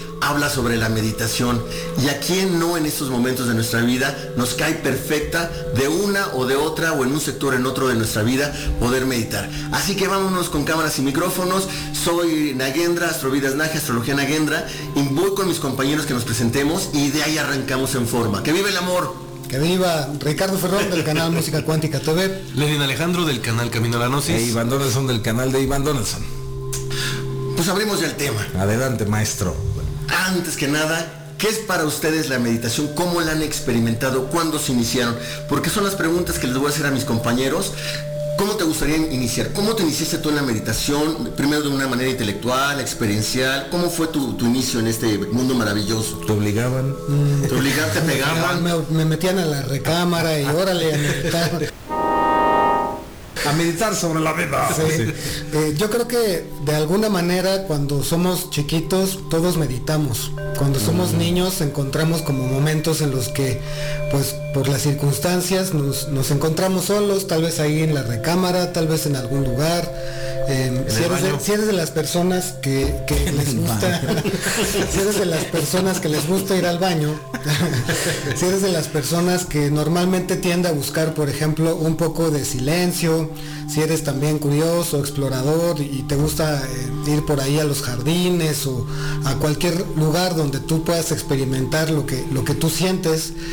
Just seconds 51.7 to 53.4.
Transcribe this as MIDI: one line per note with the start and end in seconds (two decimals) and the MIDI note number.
51.89 53.14 32
51.89 53.14 40
51.89 53.14 52
51.89 53.14 55
51.89 53.14 61
51.89 53.14 63